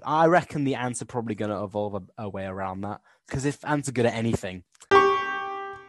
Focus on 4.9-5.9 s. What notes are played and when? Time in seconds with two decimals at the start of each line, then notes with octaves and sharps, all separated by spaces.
4.91 G4 C#6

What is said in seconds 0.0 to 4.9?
I reckon the ants are probably going to evolve a, a way around that because if ants are good at anything,